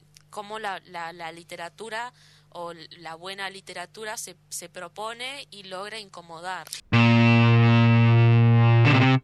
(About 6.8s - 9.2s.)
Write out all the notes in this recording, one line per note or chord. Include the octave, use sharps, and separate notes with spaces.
A#2
D3
C3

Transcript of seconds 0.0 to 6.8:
cómo la, literatura o la buena literatura se, se propone y logra incomodar.